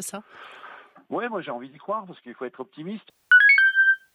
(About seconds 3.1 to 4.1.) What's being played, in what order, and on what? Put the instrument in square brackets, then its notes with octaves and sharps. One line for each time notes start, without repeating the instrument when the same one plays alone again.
[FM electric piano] F#6
G#6
C#7
G6